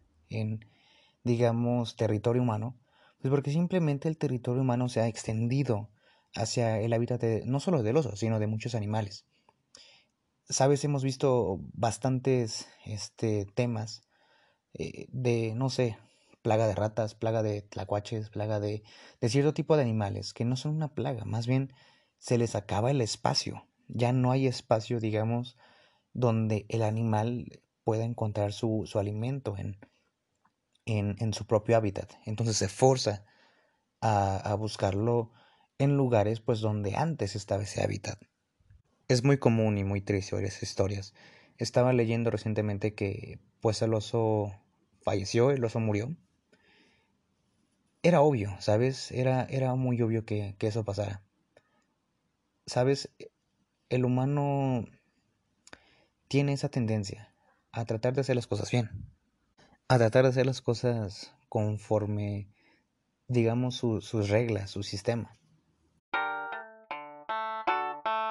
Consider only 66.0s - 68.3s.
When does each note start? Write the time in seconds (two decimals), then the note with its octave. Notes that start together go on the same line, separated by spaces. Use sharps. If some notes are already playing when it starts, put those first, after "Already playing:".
66.14 D3 G4 A#4
66.52 A3
66.91 D3
67.29 A3
67.67 D3 F#4 A4
68.06 A3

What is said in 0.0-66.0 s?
en, digamos, territorio humano, pues porque simplemente el territorio humano se ha extendido hacia el hábitat no solo del oso, sino de muchos animales. sabes, hemos visto bastantes este, temas eh, de, no sé, plaga de ratas, plaga de tlacuaches, plaga de, de cierto tipo de animales, que no son una plaga, más bien se les acaba el espacio. Ya no hay espacio, digamos, donde el animal pueda encontrar su, su alimento en, en, en, su propio hábitat. Entonces se forza a, a, buscarlo en lugares pues donde antes estaba ese hábitat. Es muy común y muy triste oír esas historias. Estaba leyendo recientemente que pues el oso falleció, el oso murió. Era obvio, ¿sabes? Era, era muy obvio que, que eso pasara. ¿Sabes? El humano tiene esa tendencia a tratar de hacer las cosas bien, a tratar de hacer las cosas conforme, digamos, su, sus reglas, su sistema.